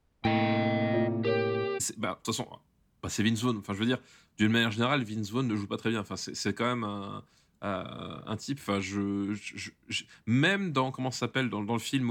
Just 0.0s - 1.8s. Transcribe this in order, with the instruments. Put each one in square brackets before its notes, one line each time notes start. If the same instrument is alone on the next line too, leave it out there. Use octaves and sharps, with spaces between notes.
[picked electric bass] A2 [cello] C3 A#3 [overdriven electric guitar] D#5 G5
[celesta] F4 D5
[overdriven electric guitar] G4 [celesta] A#4 C#5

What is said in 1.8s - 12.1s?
bah, de toute façon bah, c'est Vince Vaughn enfin je veux dire d'une manière générale Vince Vaughn ne joue pas très bien enfin c'est quand même un un type enfin je, je, je- même dans comment ça s'appelle dans, dans le film